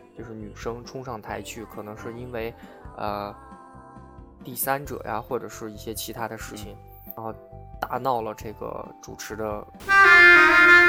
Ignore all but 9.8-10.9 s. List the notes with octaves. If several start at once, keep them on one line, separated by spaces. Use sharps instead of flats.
G4
F4
D#4
F4
F4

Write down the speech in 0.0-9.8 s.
就是女生冲上台去，可能是因为呃第三者呀，或者是一些其他的事情，然后。大闹了这个主持的